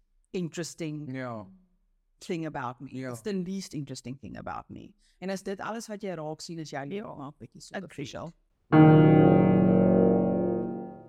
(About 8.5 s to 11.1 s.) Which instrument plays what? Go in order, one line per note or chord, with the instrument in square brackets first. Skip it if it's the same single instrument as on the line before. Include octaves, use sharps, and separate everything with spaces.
[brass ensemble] F#1 A#2 [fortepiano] D#3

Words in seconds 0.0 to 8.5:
interesting Ja. thing about me. Ja. It's the least interesting thing about me. En as dit alles wat jy raak sien is jou lewe maak bietjie superficial.